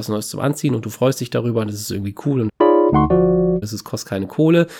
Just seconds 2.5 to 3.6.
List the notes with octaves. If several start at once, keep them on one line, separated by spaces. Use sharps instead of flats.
D#4 F4 G#4 C#5 D5 B5
D2 D#4 F#5 C6 C#6
G1 F3 F#4 D5